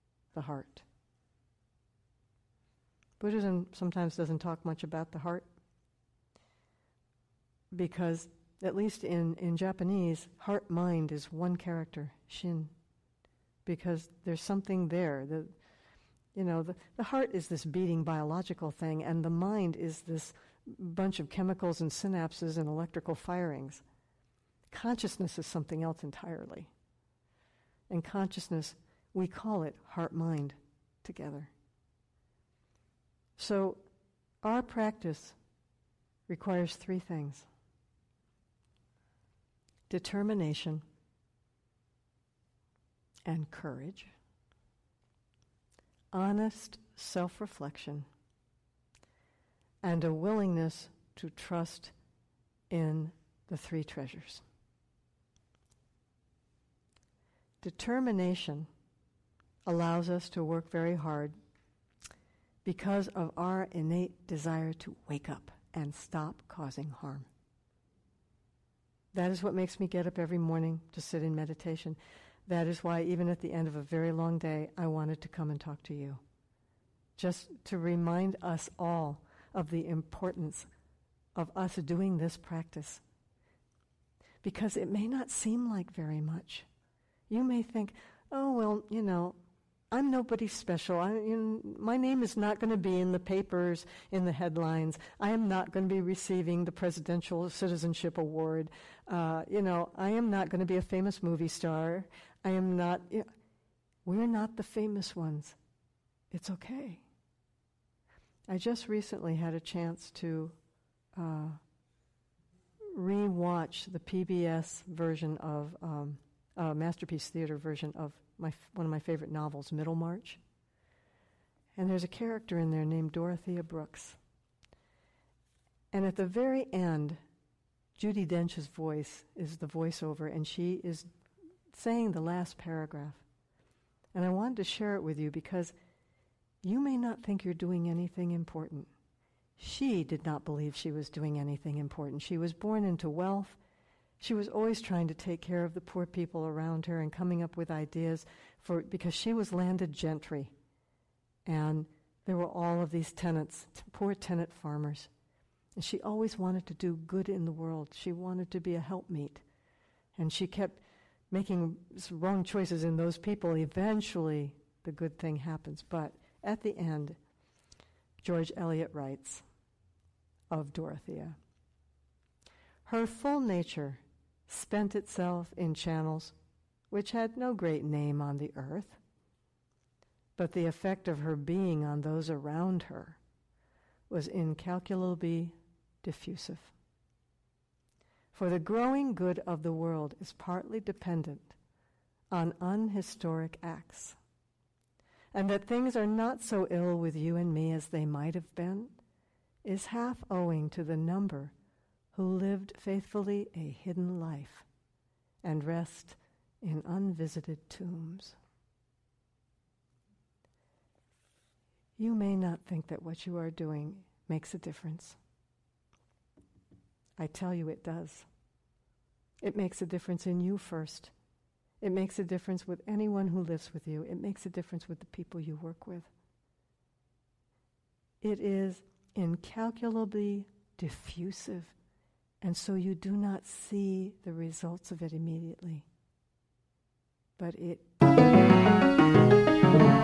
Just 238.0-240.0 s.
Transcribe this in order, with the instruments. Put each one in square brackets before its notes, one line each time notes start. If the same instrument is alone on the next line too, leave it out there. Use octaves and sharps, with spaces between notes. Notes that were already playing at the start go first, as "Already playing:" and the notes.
[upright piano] C#3 [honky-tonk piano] E4
[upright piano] D#3 [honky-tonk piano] B3
[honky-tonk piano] A2 [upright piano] F#3
[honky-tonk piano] F#3
[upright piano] G#3 [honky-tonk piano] F#4
[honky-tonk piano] C#4
D#3
[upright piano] B2 [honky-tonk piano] G#3
[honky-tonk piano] G#4
D#4
[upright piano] C#3 [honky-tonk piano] F#3
[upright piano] D#3
[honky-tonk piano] A3
[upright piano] C#3